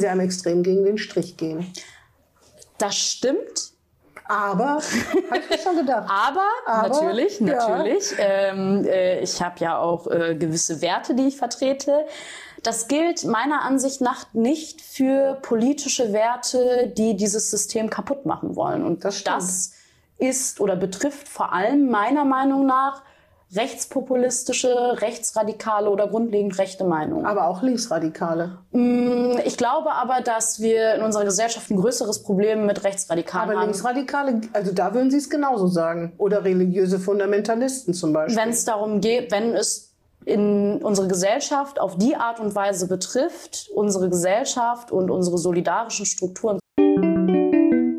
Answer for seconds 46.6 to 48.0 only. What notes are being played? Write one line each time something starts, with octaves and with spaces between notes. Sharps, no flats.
D4 G4
F#3
E4
F#3
F#4
D4
D4 E4
B3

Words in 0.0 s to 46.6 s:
sie einem extrem gegen den Strich gehen. Das stimmt. Aber, habe ich mir schon gedacht. Aber, Aber natürlich, natürlich. Ja. Ähm, äh, ich habe ja auch äh, gewisse Werte, die ich vertrete. Das gilt meiner Ansicht nach nicht für politische Werte, die dieses System kaputt machen wollen. Und das, das ist oder betrifft vor allem meiner Meinung nach rechtspopulistische, rechtsradikale oder grundlegend rechte Meinungen. Aber auch Linksradikale. Mm, ich glaube aber, dass wir in unserer Gesellschaft ein größeres Problem mit Rechtsradikalen aber haben. Linksradikale, also da würden Sie es genauso sagen. Oder religiöse Fundamentalisten zum Beispiel. Wenn es darum geht, wenn es in unsere Gesellschaft auf die Art und Weise betrifft, unsere Gesellschaft und unsere solidarischen Strukturen